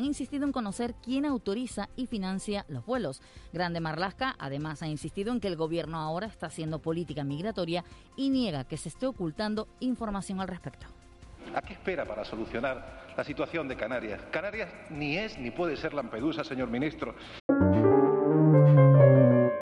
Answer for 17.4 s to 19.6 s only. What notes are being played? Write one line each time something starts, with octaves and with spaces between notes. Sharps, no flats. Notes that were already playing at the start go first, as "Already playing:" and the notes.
C#4
F#2 D4
A2
G4
C#3 G#4
G4
D3 G#4
D#3
D3 C5
C#3 C5
D5
C3 C#5
D5
B2
D5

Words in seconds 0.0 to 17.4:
insistido en conocer quién autoriza y financia los vuelos. Grande Marlasca además ha insistido en que el gobierno ahora está haciendo política migratoria y niega que se esté ocultando información al respecto. ¿A qué espera para solucionar la situación de Canarias? Canarias ni es ni puede ser Lampedusa, señor ministro.